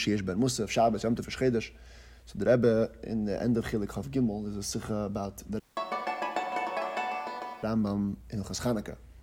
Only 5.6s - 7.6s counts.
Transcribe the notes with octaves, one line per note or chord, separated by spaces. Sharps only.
F#3 C#5 E5
B3 D5 F#5
D4 F#5 A5
D4 G#5 B5
F#3 F#5 A5
B3 F#5 A5
F#3
E5 G#5
D4
B3 F#5 A5
D4
B3
B3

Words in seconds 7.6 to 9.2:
Rambam in Chas Chanukah,